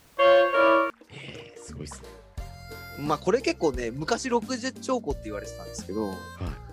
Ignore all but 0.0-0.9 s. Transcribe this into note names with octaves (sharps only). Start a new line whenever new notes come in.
F4 C5 C#5
E4 A#4 C#5 D5